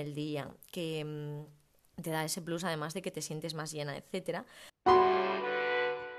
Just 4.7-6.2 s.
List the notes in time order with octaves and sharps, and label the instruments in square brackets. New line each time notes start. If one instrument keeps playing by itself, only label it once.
[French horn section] A2 C#3 G3 [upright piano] F#4 [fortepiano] F#5 B5 C6
[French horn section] D3 B4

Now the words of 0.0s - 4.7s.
el día, que mm, te da ese plus además de que te sientes más llena, etcétera.